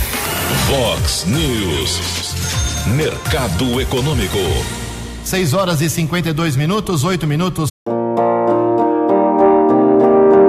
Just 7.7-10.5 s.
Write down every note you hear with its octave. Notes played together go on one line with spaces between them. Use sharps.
A#2 F3 A#3
A#2 F3 A#3
A#2 A#3 D#4
A#2 A#3 D#4
G3 D#4 G4
G3 D#4 G4
C3 D#3 A#3 G4
C3 D#3 A#3 G4
G3 A#3 D#4